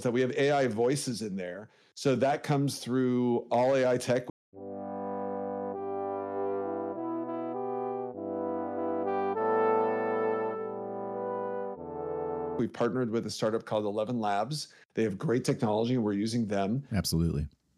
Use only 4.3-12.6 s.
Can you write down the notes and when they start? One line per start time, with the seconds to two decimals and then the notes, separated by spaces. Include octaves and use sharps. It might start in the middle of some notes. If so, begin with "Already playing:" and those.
4.54 G2 G3 B3
5.74 G2 G3 B3 G4
6.34 G4
6.64 E4
6.94 B2 B3 E4
7.25 E4
7.54 G4
8.14 G2 G3 B3 E4
8.74 E4
9.04 G4
9.34 A2 G3 B3 A4
10.56 A2 G3 B3
11.16 B4
11.75 E2 D3 B3 A4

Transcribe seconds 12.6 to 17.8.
We've partnered with a startup called Eleven Labs. They have great technology, and we're using them. Absolutely.